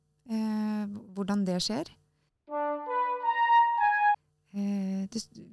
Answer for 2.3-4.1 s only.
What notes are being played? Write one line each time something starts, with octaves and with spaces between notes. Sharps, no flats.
D4
B4
A#5
G#5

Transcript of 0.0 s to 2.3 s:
Eh, hvordan det skjer.